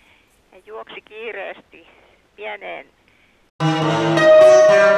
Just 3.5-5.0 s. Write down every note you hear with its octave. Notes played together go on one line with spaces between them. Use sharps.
D#3
A2
D#5
F#4
G3